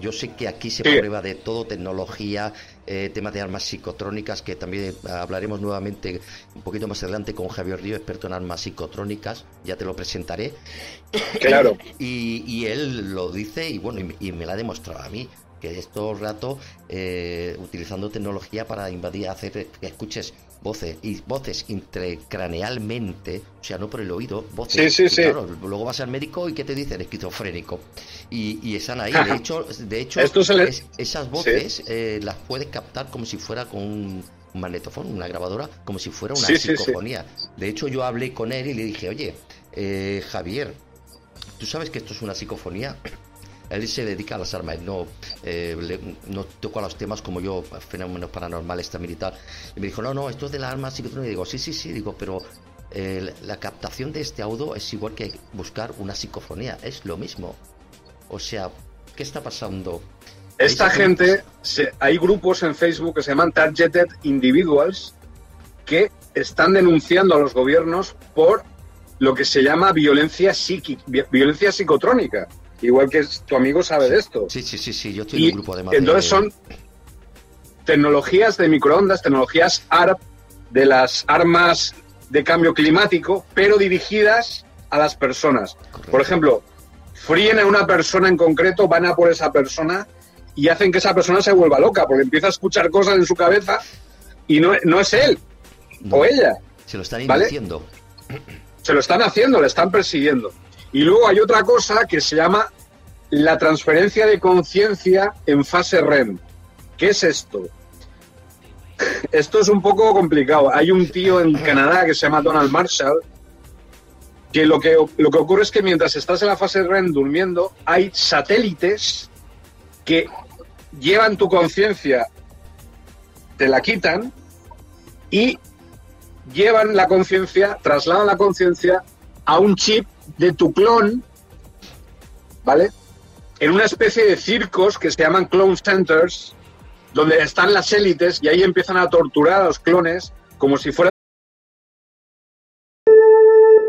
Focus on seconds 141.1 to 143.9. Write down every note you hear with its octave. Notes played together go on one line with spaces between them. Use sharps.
A4